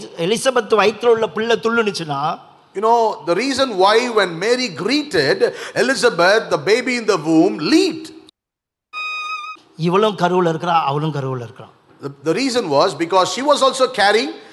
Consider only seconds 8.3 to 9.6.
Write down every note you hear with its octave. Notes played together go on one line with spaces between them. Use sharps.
D#6